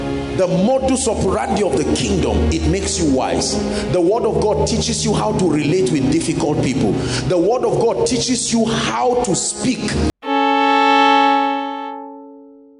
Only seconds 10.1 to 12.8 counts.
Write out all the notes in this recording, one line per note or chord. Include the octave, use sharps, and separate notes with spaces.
C#4 A4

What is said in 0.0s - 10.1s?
the modus operandi of the kingdom it makes you wise. The word of god teaches you how to relate with difficult people. The word of god teaches you how to speak